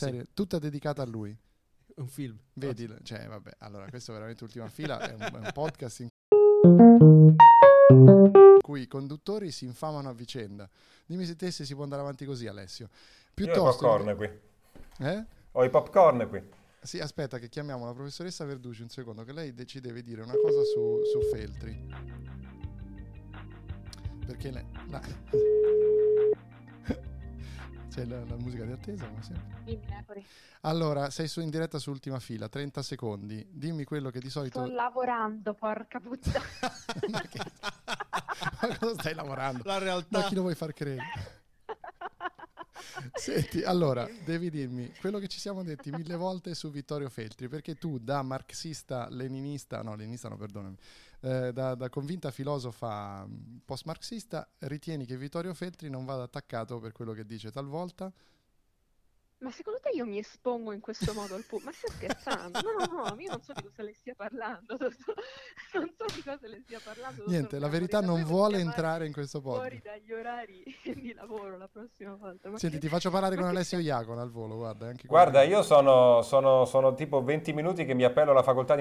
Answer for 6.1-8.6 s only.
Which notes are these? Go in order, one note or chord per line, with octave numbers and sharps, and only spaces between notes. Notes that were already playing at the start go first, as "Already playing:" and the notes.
G#4
F3
A#3
D#3
A#5
C#5
C3
G3
G4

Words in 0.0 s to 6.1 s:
serie, tutta dedicata a lui. Un film. Vedi, cioè, vabbè, allora questo è veramente ultima fila, è un, è un podcast in